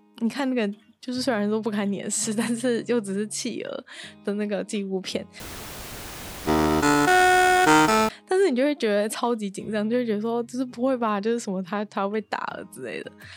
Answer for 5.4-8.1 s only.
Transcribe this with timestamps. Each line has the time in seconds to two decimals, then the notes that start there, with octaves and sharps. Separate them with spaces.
6.47 D#2
6.82 D3
7.07 F#4
7.66 D#3
7.88 A3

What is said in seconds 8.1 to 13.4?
但是你就会觉得超级紧张，就会觉得说就是不会吧，就是什么他他要被打了之类的。